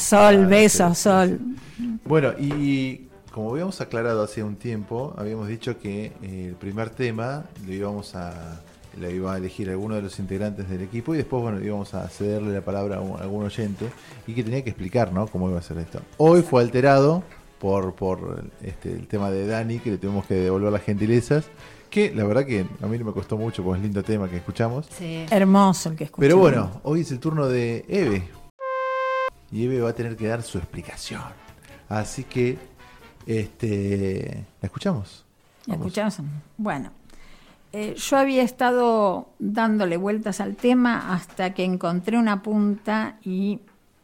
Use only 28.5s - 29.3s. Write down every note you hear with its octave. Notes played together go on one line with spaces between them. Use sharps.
C5